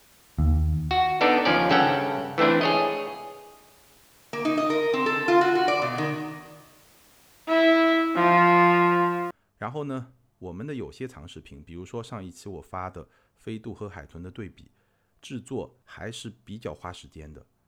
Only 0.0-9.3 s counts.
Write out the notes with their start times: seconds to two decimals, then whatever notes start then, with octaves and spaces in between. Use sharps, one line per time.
0.39 D#2
0.91 F#4
1.21 B3 D4 D#4 A4 D5
1.45 D#2 F3 C#4 D5
1.69 G2 C#3 C#4 A4 F#5 G5
2.38 E3 A3 C4 D4 E4
2.61 G#4 C#5 D#5
4.33 A#3
4.45 D#4
4.58 D#5
4.70 A#4
4.93 C4
5.06 A4
5.28 F4
5.41 F#4
5.55 F#4
5.68 D5
5.82 B2
5.98 D#3
7.48 E4
8.16 F3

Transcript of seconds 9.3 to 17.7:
然后呢？我们的有些长视频，比如说上一期我发的飞度和海豚的对比，制作还是比较花时间的。